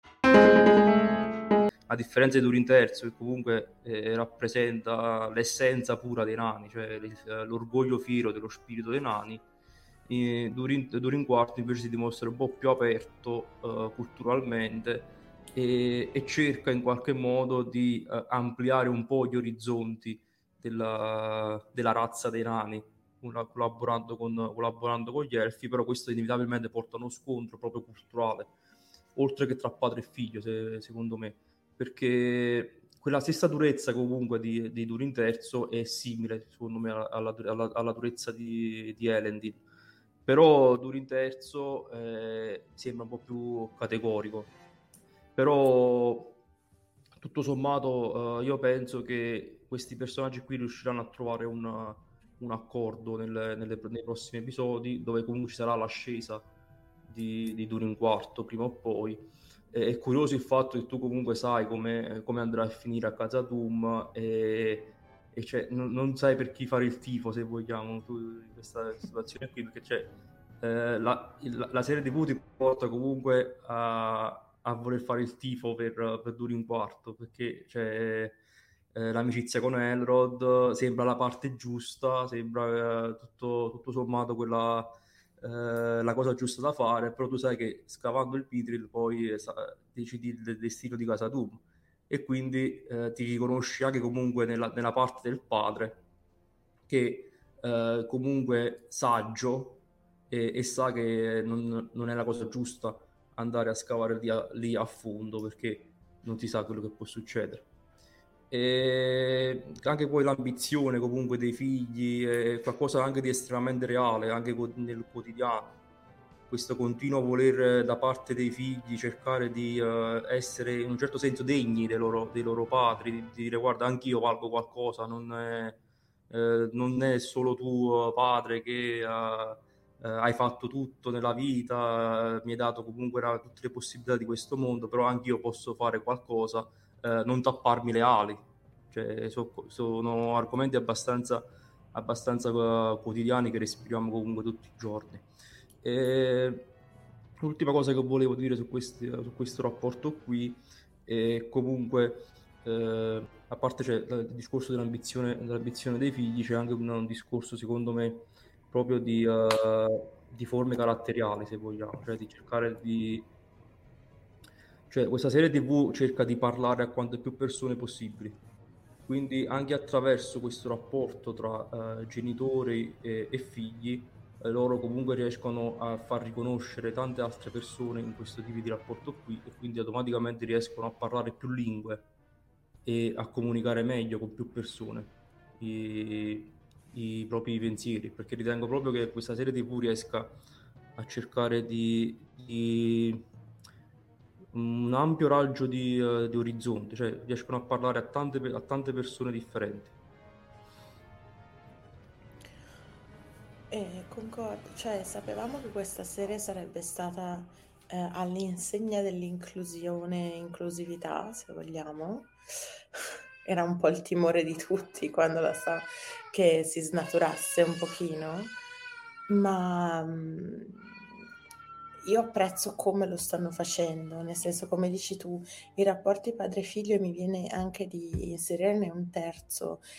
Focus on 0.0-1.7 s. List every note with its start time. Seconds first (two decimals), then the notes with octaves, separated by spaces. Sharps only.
0.24 C4
0.34 G#3
0.45 G#3
0.56 G#3
0.66 G#3
0.77 G#3
0.87 A3
1.51 G#3